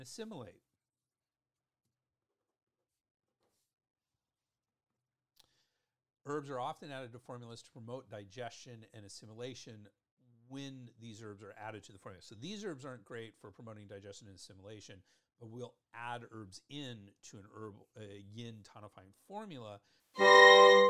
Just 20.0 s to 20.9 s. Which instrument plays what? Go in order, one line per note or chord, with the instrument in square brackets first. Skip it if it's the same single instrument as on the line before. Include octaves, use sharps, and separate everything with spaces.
[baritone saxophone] G3 [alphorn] B4 [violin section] C6 A#6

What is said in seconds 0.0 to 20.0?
assimilate. Herbs are often added to formulas to promote digestion and assimilation when these herbs are added to the formula. So these herbs aren't great for promoting digestion and assimilation, but we'll add herbs in to an herb a yin tonifying formula